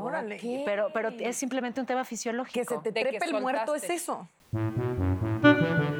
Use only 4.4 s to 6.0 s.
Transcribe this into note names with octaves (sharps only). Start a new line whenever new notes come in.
A2
B2
F#2
A2
B2 D4
E3
D3